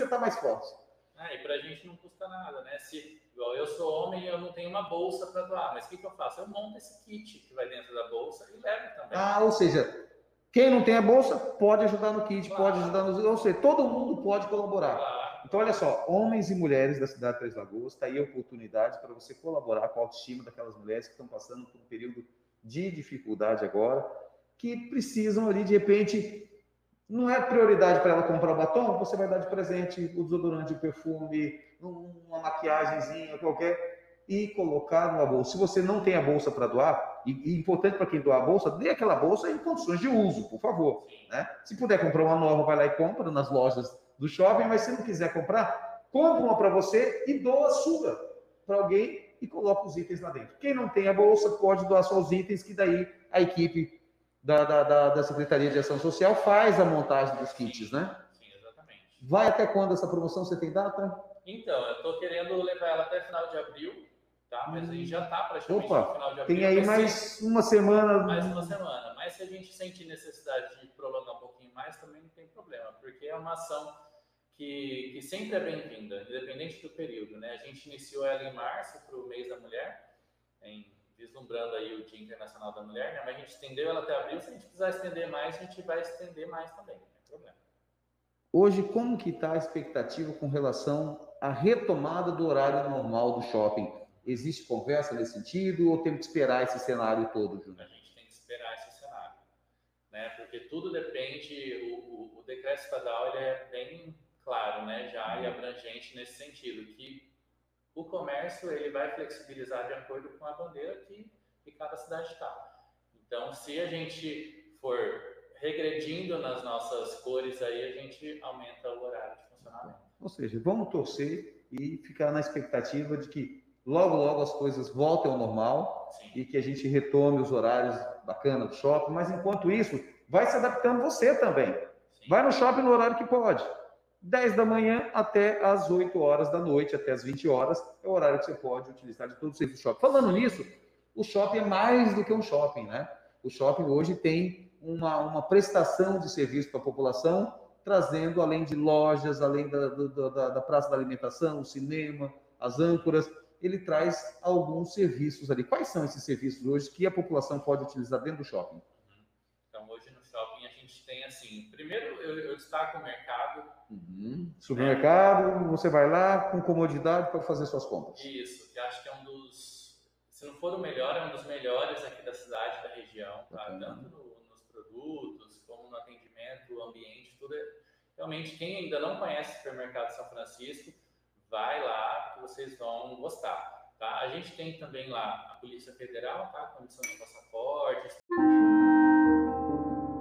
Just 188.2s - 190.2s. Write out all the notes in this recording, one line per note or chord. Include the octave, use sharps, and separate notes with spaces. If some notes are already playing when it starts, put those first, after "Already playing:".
F4
C4 D#4
A3
C4
C4
D#2
C4
D3
C4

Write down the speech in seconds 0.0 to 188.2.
você está mais forte. É, e para a gente não custa nada, né? Se igual eu sou homem e eu não tenho uma bolsa para doar, mas o que, que eu faço? Eu monto esse kit que vai dentro da bolsa e levo também. Ah, ou seja, quem não tem a bolsa pode ajudar no kit, claro. pode ajudar no. Ou seja, todo mundo pode colaborar. Claro. Então, olha só, homens e mulheres da cidade de Três Lagoas, está aí a oportunidade para você colaborar com a autoestima daquelas mulheres que estão passando por um período de dificuldade agora, que precisam ali, de repente, não é prioridade para ela comprar o batom, você vai dar de presente o desodorante, o perfume, uma maquiagemzinha qualquer, e colocar numa bolsa. Se você não tem a bolsa para doar, e, e importante para quem doar a bolsa, dê aquela bolsa em condições de uso, por favor. Né? Se puder comprar uma nova, vai lá e compra nas lojas do shopping, mas se não quiser comprar, compra uma para você e doa a sua para alguém e coloca os itens lá dentro. Quem não tem a bolsa pode doar só os itens, que daí a equipe da, da, da, da Secretaria de Ação Social faz a montagem dos kits, né? Sim, exatamente. Vai até quando essa promoção? Você tem data? Então, eu estou querendo levar ela até final de abril, tá? Mas aí já está praticamente Opa, no final de abril. Tem aí mais ser... uma semana. Mais uma semana. Mas se a gente sentir necessidade de prolongar um pouquinho mais, também não tem problema, porque é uma ação que, que sempre é bem-vinda, independente do período. Né? A gente iniciou ela em março para o mês da mulher, em, vislumbrando aí o Dia Internacional da Mulher, né? mas a gente estendeu ela até abril. Se a gente precisar estender mais, a gente vai estender mais também, não tem problema. Hoje, como que está a expectativa com relação à retomada do horário normal do shopping? Existe conversa nesse sentido ou temos que esperar esse cenário todo, Júnior? A gente tem que esperar esse cenário, né? Porque tudo depende, o, o, o decreto estadual ele é bem claro, né, já e abrangente nesse sentido, que o comércio ele vai flexibilizar de acordo com a bandeira que, que cada cidade está. Então, se a gente for regredindo nas nossas cores, aí a gente aumenta o horário de funcionamento. Ou seja, vamos torcer e ficar na expectativa de que logo, logo as coisas voltem ao normal Sim. e que a gente retome os horários bacana do shopping, mas enquanto isso, vai se adaptando você também. Sim. Vai no shopping no horário que pode. 10 da manhã até as 8 horas da noite, até as 20 horas, é o horário que você pode utilizar de todo o serviço do shopping. Falando nisso, o shopping é mais do que um shopping, né? O shopping hoje tem uma, uma prestação de serviço para a população, trazendo, além de lojas, além da, da, da praça da alimentação, o cinema, as âncoras, ele traz alguns serviços ali. Quais são esses serviços hoje que a população pode utilizar dentro do shopping? Então, hoje no shopping gente tem assim, primeiro eu, eu destaco o mercado. Uhum. Supermercado, né? você vai lá com comodidade para fazer suas compras. Isso, que acho que é um dos, se não for o melhor, é um dos melhores aqui da cidade, da região, tá? Uhum. Tanto no, nos produtos, como no atendimento, o ambiente, tudo é, realmente quem ainda não conhece o supermercado São Francisco, vai lá que vocês vão gostar. Tá? A gente tem também lá a Polícia Federal, tá? Comissão de Passaportes,